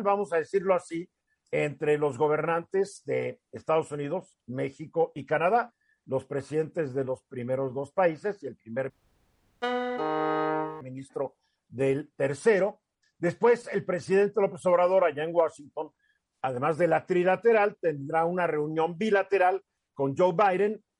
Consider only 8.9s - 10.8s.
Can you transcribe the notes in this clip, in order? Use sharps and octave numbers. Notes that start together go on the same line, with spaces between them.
B3
D#3 G#4